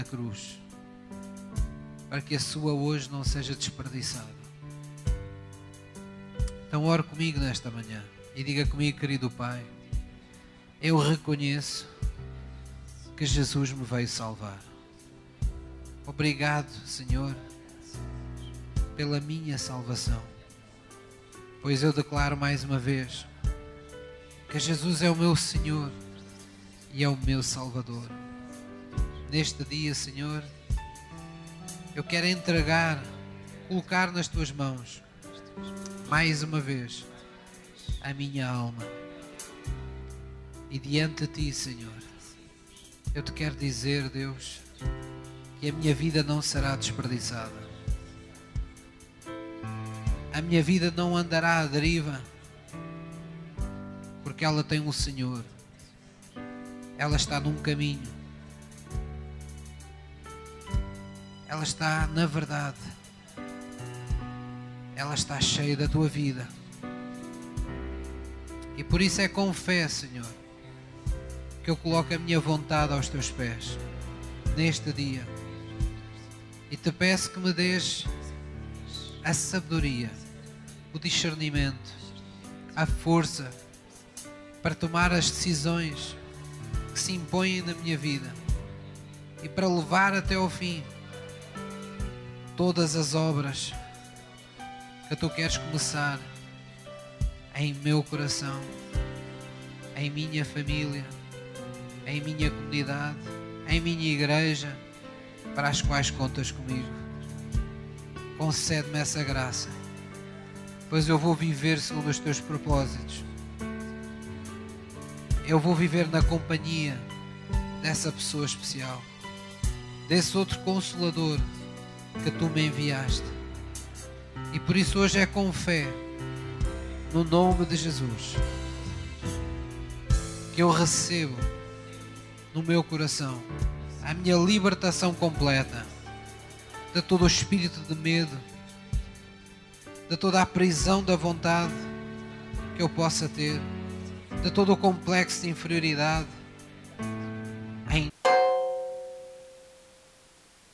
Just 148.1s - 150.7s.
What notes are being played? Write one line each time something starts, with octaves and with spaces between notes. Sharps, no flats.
F#3 C5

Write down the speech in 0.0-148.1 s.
cruz para que a sua hoje não seja desperdiçada. Então, ore comigo nesta manhã e diga comigo, querido Pai, eu reconheço que Jesus me veio salvar. Obrigado, Senhor, pela minha salvação. Pois eu declaro mais uma vez que Jesus é o meu Senhor e é o meu Salvador. Neste dia, Senhor, eu quero entregar, colocar nas tuas mãos, mais uma vez, a minha alma. E diante de ti, Senhor, eu te quero dizer, Deus, que a minha vida não será desperdiçada. A minha vida não andará à deriva, porque ela tem um Senhor. Ela está num caminho. Ela está na verdade. Ela está cheia da tua vida. E por isso é com fé, Senhor, que eu coloco a minha vontade aos teus pés neste dia. E te peço que me dês a sabedoria, o discernimento, a força para tomar as decisões que se impõem na minha vida e para levar até ao fim todas as obras que tu queres começar em meu coração, em minha família, em minha comunidade, em minha igreja, para as quais contas comigo. Concede-me essa graça, pois eu vou viver segundo os teus propósitos. Eu vou viver na companhia dessa pessoa especial, desse outro consolador que tu me enviaste. E por isso hoje é com fé no nome de Jesus, que eu recebo no meu coração a minha libertação completa de todo o espírito de medo, de toda a prisão da vontade que eu possa ter, de todo o complexo de inferioridade, em